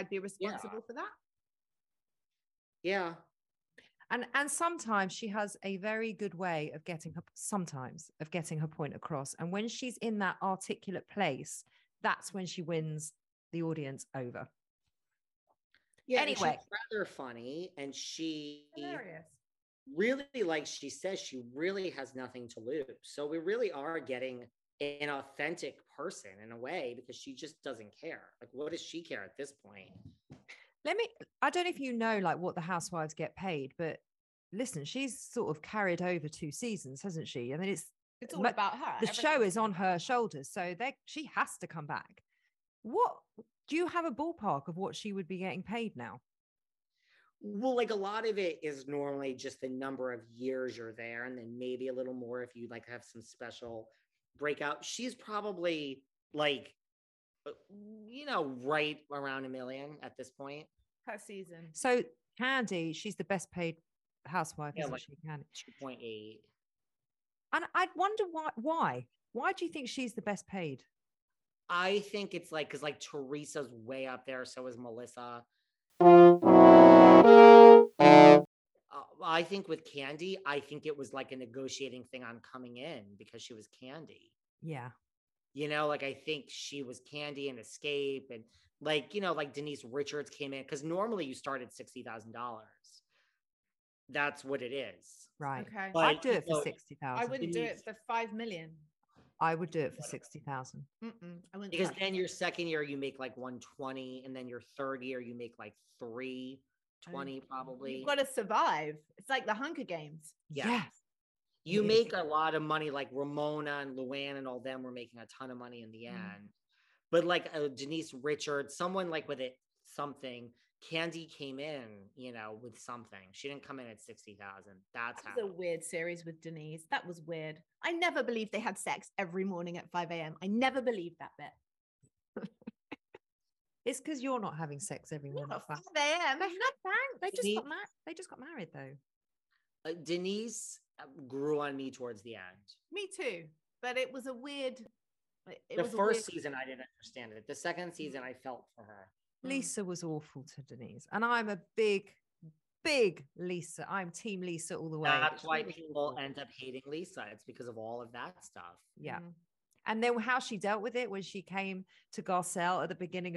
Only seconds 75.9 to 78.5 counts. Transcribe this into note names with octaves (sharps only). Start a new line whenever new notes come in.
F3 F4
F#2 B2 F#3 C4 E4
A#3 G#4 A#4
D3 F3 D#4